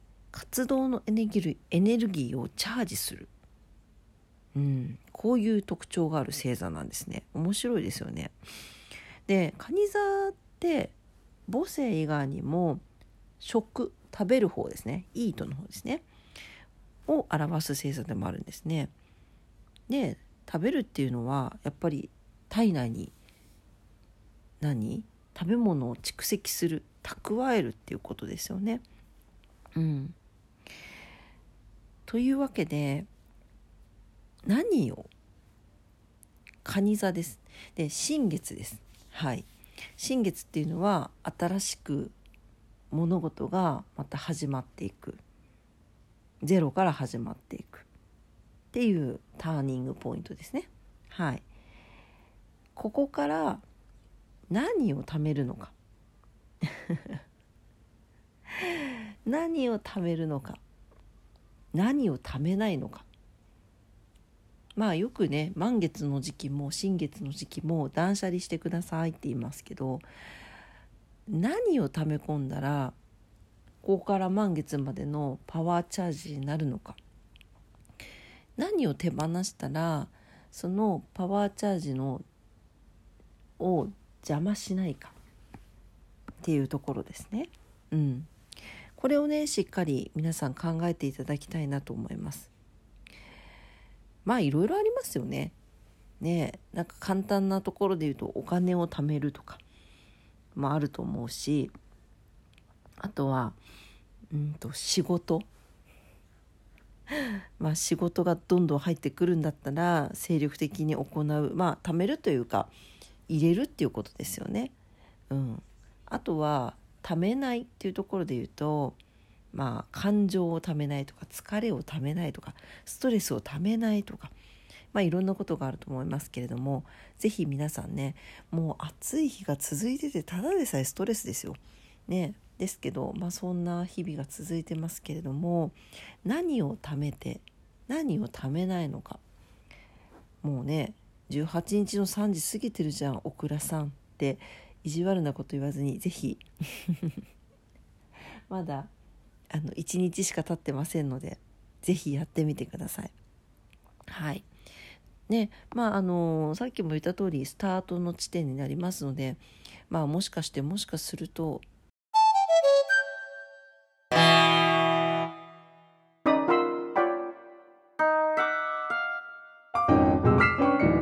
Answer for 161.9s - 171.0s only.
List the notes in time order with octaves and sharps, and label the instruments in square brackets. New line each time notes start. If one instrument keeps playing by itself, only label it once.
[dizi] A5
G5
E5
C#5
G6
[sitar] B2 E3
[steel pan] C#4 D#4 D5 B5 D#6
F4 A#4 F#5 B5 C6 E6
F4 C#5 D5 F#5 G5 B5
[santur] D#4
E5 F#5 D6
F5
[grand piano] F5 D6
G#1 F2 C#4 D#4 G5
D1 F2 C3 G#3 G#4 E6
D6 E6 F6 B6 C7 E7
C#4 D4 B4 G5 C#6
D1 E3 D#4 D5 C#7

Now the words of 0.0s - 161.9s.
活動のエネルギーをチャージする。うん、こういう特徴がある星座なんですね。面白いですよね。で蟹座って母性以外にも食食べる方ですね。イートの方ですね。を表す星座でもあるんですね。で食べるっていうのはやっぱり体内に何？食べ物を蓄積する蓄えるっていうことですよねうんというわけで何を？蟹座です。で、新月です。はい。新月っていうのは新しく物事がまた始まっていく。ゼロから始まっていく。っていうターニングポイントですね。はい。ここから何を貯めるのか。何を貯めるのか。何を貯めないのか。まあよくね満月の時期も新月の時期も断捨離してくださいって言いますけど何を溜め込んだらここから満月までのパワーチャージになるのか何を手放したらそのパワーチャージのを邪魔しないかっていうところですね。うん、これをねしっかり皆さん考えていただきたいなと思います。まあいろいろありますよね。ねなんか簡単なところで言うとお金を貯めるとかもあると思うしあとはうんと仕事まあ仕事がどんどん入ってくるんだったら精力的に行うまあ貯めるというか入れるっていうことですよね。うん、あとは貯めないっていうところで言うとまあ、感情をためないとか疲れをためないとかストレスをためないとか、まあ、いろんなことがあると思いますけれども是非皆さんねもう暑い日が続いててただでさえストレスですよ。ね、ですけど、まあ、そんな日々が続いてますけれども何をためて何をためないのかもうね 18日の3時過ぎてるじゃんオクラさんって。意地悪なこと言わずに是非まだ あの1日しか経ってませんので 是非やってみてください。はい。ねまああのさっきも言った通りスタートの地点になりますのでまあもしかしてもしかすると